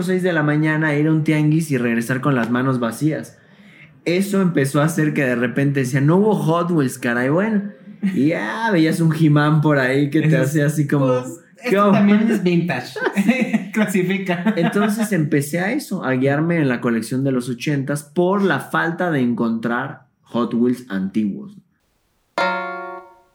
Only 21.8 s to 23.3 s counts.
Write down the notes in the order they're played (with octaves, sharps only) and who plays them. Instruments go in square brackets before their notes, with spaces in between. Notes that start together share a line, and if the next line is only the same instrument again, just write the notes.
[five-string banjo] F#3 F4